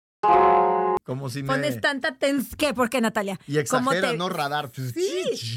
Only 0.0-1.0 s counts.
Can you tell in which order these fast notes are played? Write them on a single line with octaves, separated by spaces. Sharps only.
G#3 F3 F#3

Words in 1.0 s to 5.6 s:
Como si me... Pones tanta atención. ¿Qué? ¿Por qué, Natalia? Y ¿Cómo exageras, te- ¿no? Radar. Sí.